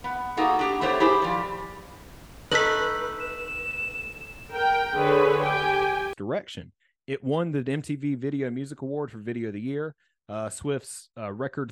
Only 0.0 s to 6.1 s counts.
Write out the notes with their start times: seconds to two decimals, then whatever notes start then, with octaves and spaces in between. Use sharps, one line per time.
0.04 B3
0.37 A#3 D#4 F#4 G#4 A4
0.59 D4 G4
0.81 A3 B3 G4 C5 C#5
1.00 E4 G4 G#4 C5
1.22 F3 G3
2.52 A3 D#4 B4 B6 F#7
3.20 E7
4.52 A#4 G5
4.95 D3 G#4 B4 C#5
5.41 G4 G5 G#5